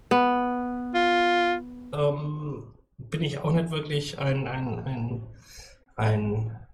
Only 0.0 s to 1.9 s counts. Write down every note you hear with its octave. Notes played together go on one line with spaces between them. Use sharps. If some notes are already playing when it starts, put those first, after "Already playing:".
B3
F4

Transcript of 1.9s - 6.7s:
ähm, bin ich auch nicht wirklich ein, ein, ein, ein